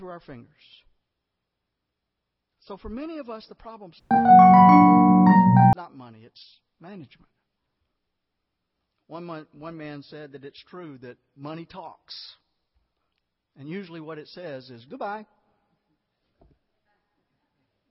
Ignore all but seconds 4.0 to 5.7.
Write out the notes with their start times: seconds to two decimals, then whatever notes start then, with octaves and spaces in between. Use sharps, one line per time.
4.11 A#3 G5
4.25 F#5
4.30 F#3
4.39 C#6
4.49 F#3 B5
4.69 D4 C#6
4.88 A#3
5.08 F#3
5.27 G3 A#5
5.47 B2
5.57 G5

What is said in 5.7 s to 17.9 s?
not money, it's management. One, one man said that it's true that money talks. And usually what it says is, goodbye.